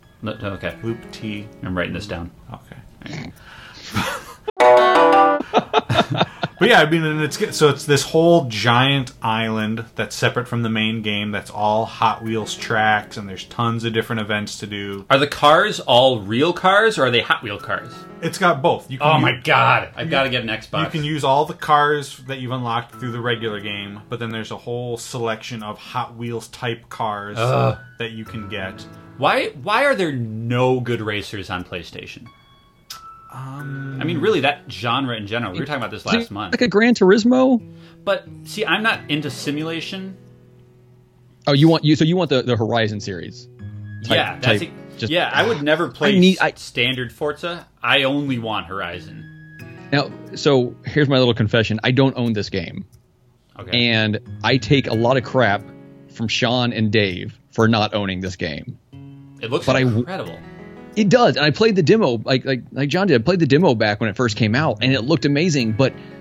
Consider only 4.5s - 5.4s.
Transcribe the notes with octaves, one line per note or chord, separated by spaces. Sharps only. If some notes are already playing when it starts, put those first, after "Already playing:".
B2 F#4
A3
E3 D4
G3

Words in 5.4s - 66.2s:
but yeah, I mean, and it's so it's this whole giant island that's separate from the main game. That's all Hot Wheels tracks, and there's tons of different events to do. Are the cars all real cars or are they Hot Wheel cars? It's got both. You can Oh my god! I've got to get an Xbox. You can use all the cars that you've unlocked through the regular game, but then there's a whole selection of Hot Wheels type cars Ugh. that you can get. Why? Why are there no good racers on PlayStation? Um, I mean, really, that genre in general. We were talking about this last month. Like a Gran Turismo. But see, I'm not into simulation. Oh, you want you so you want the the Horizon series? Type- yeah, that's type- it. just- yeah. I would never play need- I- standard Forza. I only want Horizon. Now, so here's my little confession. I don't own this game, Okay. and I take a lot of crap from Sean and Dave for not owning this game. it looks but I incredible. It does, and I played the demo like like like John did. I played the demo back when it first came out, and it looked amazing. But